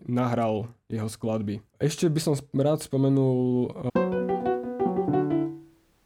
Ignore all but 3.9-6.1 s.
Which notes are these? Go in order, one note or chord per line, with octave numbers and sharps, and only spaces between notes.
F#3 C5
B4
B3
G4
B3
F#4
B3
G4
F#3
G4
D3
F#4
E4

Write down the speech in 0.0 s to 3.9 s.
nahral jeho skladby. Ešte by som rád spomenul